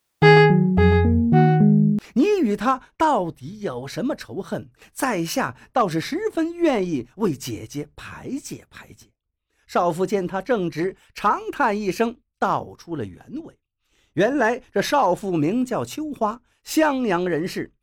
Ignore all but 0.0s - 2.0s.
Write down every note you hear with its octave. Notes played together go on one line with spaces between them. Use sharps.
D#3 G#4
F#3
F2 G#4
A#3
D#3 F#4
G#3